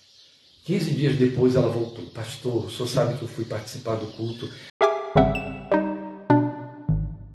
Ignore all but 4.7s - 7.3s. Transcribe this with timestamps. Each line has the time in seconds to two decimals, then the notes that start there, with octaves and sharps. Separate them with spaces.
4.81 G4 G#4 E5 F5 G#5 D6
5.15 G#1 C#3 G3 C4 E5 F#5
5.35 E7
5.72 G3 D#4
6.30 B2 D4
6.89 G#1